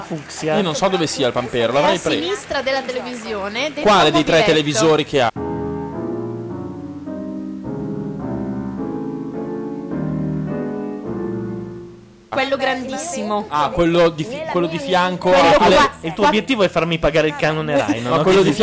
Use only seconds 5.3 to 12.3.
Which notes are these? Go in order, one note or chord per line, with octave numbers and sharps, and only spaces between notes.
E2 C#3 E3 G#3
A#2 F3 G#3 B3 E4
F#2 D3 F#3
G3 C4 D#4
C2 C3 D#3 G#3 C#4
C#2 B2 G3 C4 E4
C#3 E3 A3 C4
D3 F3 A3 C#4
D#2 D#3 G3 C4
G#3 B3 D4 F#4
C2 A#2 F3 A3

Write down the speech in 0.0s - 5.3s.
fucsia. Io non so dove sia il pampero, È a l'avrei preso. sinistra della televisione. dentro Quale al dei tre mobiletto. televisori che ha?